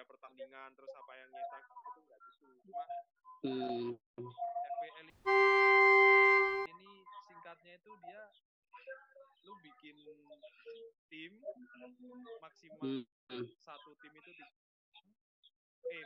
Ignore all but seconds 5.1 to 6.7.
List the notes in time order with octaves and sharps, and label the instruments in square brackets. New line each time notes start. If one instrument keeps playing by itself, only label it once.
[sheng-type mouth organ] G4 C6